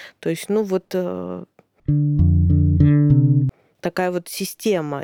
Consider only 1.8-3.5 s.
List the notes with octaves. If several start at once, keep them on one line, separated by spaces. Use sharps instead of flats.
D3
F2
D3
D3
C3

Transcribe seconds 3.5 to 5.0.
такая вот система.